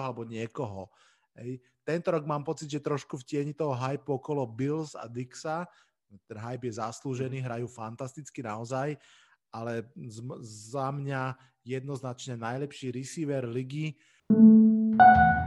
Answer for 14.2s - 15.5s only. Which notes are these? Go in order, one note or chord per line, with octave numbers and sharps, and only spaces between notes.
A3
F#5
E2